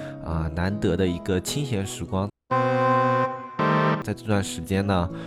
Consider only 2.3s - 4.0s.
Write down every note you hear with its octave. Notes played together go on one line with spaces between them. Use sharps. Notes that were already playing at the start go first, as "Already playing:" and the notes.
B2 C4 C5
D#3 G3 A3 C5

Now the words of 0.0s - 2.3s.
啊难得的一个清闲时光。